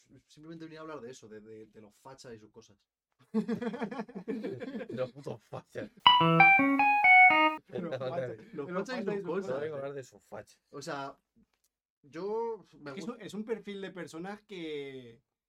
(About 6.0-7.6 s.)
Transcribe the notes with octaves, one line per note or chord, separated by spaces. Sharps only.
B5
E3
G5
C#4
G#5
F#5
D#4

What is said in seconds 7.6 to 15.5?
Los fachas. Los Pero fachas y sus No cosas. hablar de sus fachas. O sea, yo me gusta. es un perfil de personas que,